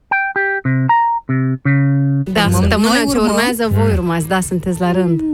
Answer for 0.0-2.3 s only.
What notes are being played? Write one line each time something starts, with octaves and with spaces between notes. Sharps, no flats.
G5
G4
C3
A#5
C3
C#3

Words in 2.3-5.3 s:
Da, urmăm. săptămâna Noi ce urmăm. urmează, voi urmați, da, sunteți la rând.